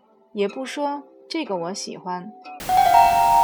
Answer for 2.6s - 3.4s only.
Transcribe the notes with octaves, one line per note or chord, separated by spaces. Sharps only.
F#5
G5
F5
A#5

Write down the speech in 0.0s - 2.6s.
也不说这个我喜欢，